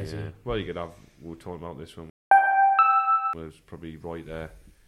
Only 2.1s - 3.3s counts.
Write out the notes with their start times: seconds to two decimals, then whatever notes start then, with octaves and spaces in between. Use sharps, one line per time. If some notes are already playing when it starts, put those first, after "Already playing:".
2.31 G5
2.79 E6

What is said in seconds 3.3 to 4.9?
Was probably right there.